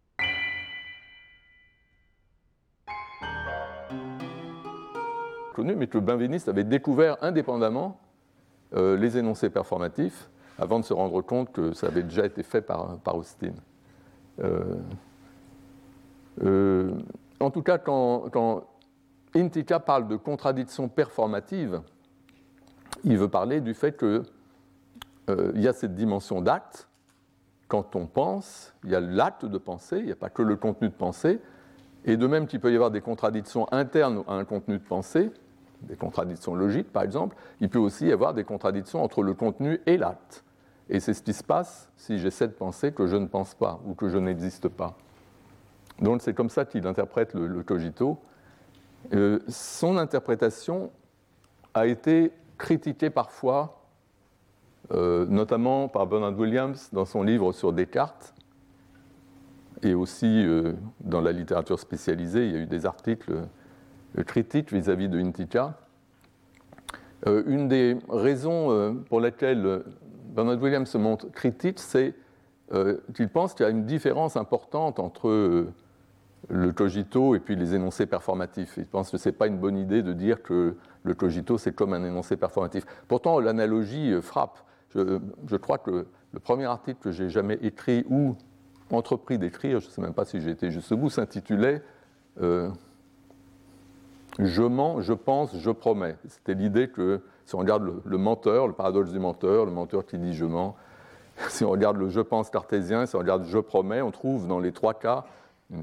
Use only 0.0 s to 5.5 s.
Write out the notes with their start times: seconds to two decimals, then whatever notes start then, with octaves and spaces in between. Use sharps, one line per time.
0.19 B6 D7 F#7
2.88 G#5 C6 C7 C#7
3.21 D#1 A5 A#5 G6 F#7
3.45 B4 C#5 D#5 F5
3.90 C3
4.20 E3
4.65 G#4
4.95 A#4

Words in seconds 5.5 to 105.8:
connue, mais que Benveniste avait découvert indépendamment les énoncés performatifs avant de se rendre compte que ça avait déjà été fait par, Austin. en tout cas, quand Intika parle de contradiction performative, il veut parler du fait qu'il euh, y a cette dimension d'acte. Quand on pense, il y a l'acte de penser, il n'y a pas que le contenu de pensée. Et de même qu'il peut y avoir des contradictions internes à un contenu de pensée, des contradictions logiques par exemple, il peut aussi y avoir des contradictions entre le contenu et l'acte. Et c'est ce qui se passe si j'essaie de penser que je ne pense pas ou que je n'existe pas. Donc c'est comme ça qu'il interprète le cogito. Euh, son interprétation a été critiquée parfois, euh, notamment par Bernard Williams dans son livre sur Descartes, et aussi euh, dans la littérature spécialisée, il y a eu des articles critiques vis-à-vis de Intika. une des raisons pour lesquelles Bernard Williams se montre critique, c'est qu'il pense qu'il y a une différence importante entre le cogito et puis les énoncés performatifs. Il pense que ce n'est pas une bonne idée de dire que le cogito, c'est comme un énoncé performatif. Pourtant, l'analogie euh, frappe. Je, crois que le premier article que j'ai jamais écrit ou entrepris d'écrire, je ne sais même pas si j'ai été juste au bout, s'intitulait euh, Je mens, je pense, je promets. C'était l'idée que si on regarde le, le, menteur, le paradoxe du menteur, le menteur qui dit je mens, si on regarde le je pense cartésien, si on regarde je promets, on trouve dans les trois cas une